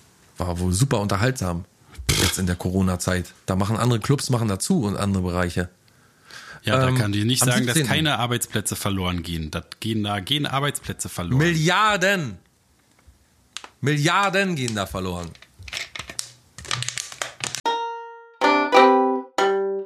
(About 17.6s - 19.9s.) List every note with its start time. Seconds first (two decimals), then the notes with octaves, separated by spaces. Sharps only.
17.66 A#4
18.41 C3 D4
18.72 C4 G4 B4
19.38 G3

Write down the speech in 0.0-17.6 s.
War wohl super unterhaltsam. Jetzt in der Corona-Zeit. Da machen andere Clubs machen dazu und andere Bereiche. Ja, Ähm, da kann ich nicht sagen, dass 17.. keine Arbeitsplätze verloren gehen. Das gehen da gehen Arbeitsplätze verloren. Milliarden! Milliarden gehen da verloren.